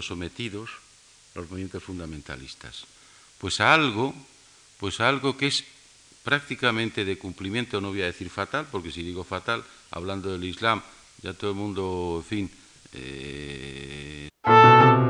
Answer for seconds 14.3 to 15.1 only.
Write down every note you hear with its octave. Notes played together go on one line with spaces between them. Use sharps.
A#2 A4
B2
C3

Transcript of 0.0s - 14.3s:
sometidos los movimientos fundamentalistas? Pues a algo, pues a algo que es prácticamente de cumplimiento, no voy a decir fatal, porque si digo fatal, hablando del Islam, ya todo el mundo, fin, eh,